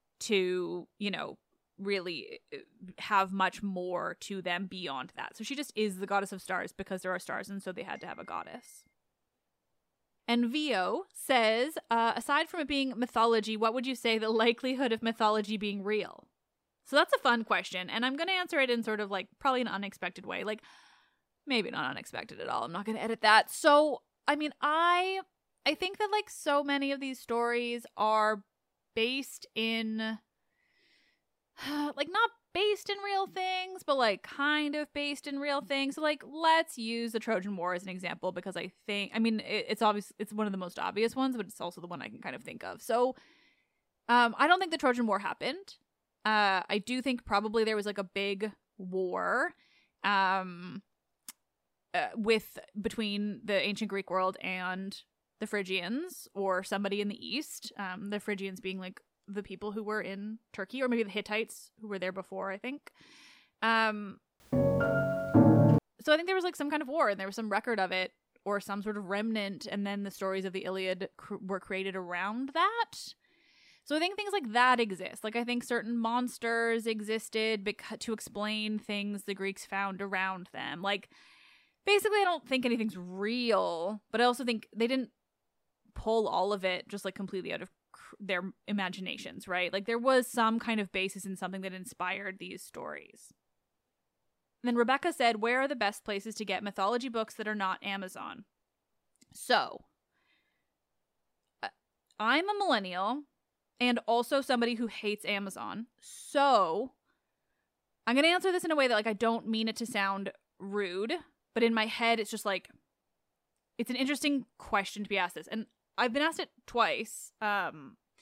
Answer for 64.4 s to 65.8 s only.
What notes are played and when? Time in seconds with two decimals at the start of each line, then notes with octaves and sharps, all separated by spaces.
64.52 F#1 C#5
64.80 E5 F6
65.34 A#2 D3 D#3 A3 C#4 D4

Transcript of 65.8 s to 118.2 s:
so I think there was like some kind of war, and there was some record of it, or some sort of remnant, and then the stories of the Iliad cr- were created around that. So I think things like that exist. Like I think certain monsters existed beca- to explain things the Greeks found around them. Like basically I don't think anything's real, but I also think they didn't pull all of it just like completely out of their imaginations, right? Like there was some kind of basis in something that inspired these stories. And then Rebecca said, Where are the best places to get mythology books that are not Amazon? So, uh, I'm a millennial and also somebody who hates Amazon. So, I'm going to answer this in a way that like I don't mean it to sound rude, but in my head it's just like it's an interesting question to be asked this and i've been asked it twice um